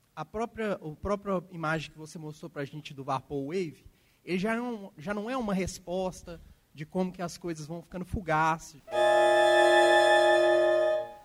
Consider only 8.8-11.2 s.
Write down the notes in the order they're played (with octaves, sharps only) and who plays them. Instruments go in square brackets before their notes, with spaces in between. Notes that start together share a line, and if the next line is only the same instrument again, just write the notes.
[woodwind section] A#2 F4 [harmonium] D#5 [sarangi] E5 [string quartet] G#5 A6